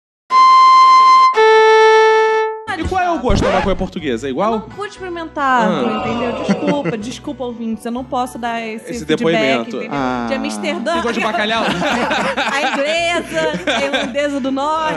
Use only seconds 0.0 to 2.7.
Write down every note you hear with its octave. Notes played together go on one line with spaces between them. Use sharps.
C6
A4